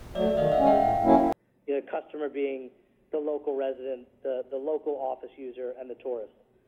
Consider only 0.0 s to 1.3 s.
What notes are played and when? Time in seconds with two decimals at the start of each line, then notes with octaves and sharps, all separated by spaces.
0.15 F#3 A3 D5 E5
0.37 D#3 D#5 F5
0.52 E5 F#5
0.59 G#3 C#4
0.67 F5 G5
0.81 A2
1.03 F#3 A#3 C#4 E4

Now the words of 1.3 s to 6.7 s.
you know, customer being the local resident, the, the local office user, and the tourist.